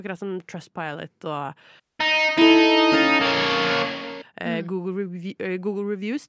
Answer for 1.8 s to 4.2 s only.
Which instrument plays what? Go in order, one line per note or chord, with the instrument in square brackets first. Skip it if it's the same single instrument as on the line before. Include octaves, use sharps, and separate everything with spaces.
[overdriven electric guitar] D#4
[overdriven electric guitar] D#4 [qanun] E4 A4
[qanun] C#4 F5 A5
[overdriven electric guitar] A#3 C#5